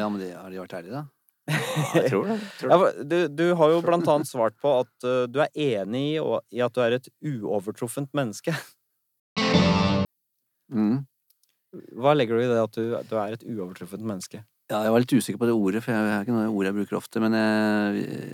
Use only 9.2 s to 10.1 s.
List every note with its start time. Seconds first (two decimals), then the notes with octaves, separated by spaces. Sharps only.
9.38 A3 C4
9.54 F1 G2 D4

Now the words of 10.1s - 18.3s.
Mm. Hva legger du i det at du, du er et uovertruffent menneske? Ja, jeg var litt usikker på det ordet, for jeg det er ikke noe ord jeg bruker ofte, men jeg,